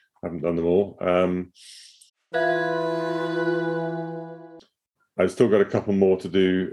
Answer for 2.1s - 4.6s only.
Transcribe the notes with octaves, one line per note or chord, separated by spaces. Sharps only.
E3 F4 B4 E5 F5 G#6